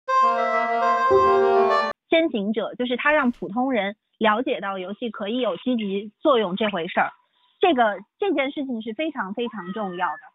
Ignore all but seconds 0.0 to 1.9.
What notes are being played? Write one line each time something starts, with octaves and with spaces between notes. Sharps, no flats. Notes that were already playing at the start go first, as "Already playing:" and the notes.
C5
A#3
E5
A#3
A#3
C5
C5
G4 C5
A#3
A#3
A3
D5